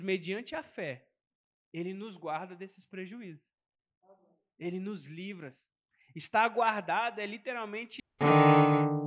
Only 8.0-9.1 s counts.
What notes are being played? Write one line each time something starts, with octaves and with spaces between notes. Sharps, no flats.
D3 D#3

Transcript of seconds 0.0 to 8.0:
mediante a fé, ele nos guarda desses prejuízos. Ele nos livra. Está guardado é literalmente